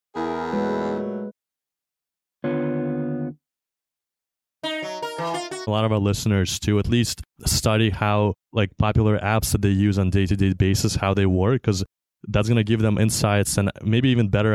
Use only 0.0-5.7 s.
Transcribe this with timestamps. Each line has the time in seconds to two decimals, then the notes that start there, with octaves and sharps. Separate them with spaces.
0.16 E2 E4 G#4 A#4
0.53 A#2 F#3 G#3 A3 B4
2.44 D#2 D3 B3 F4 C#5
4.63 D#4
4.82 F#3
5.02 A#4
5.18 E3
5.34 F4
5.51 F#4